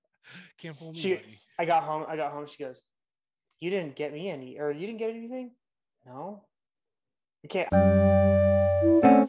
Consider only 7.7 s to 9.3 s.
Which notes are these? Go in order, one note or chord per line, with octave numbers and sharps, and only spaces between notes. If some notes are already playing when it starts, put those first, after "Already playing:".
F#2 G3 D5 G5
E4
A3 C4 C#4 F#5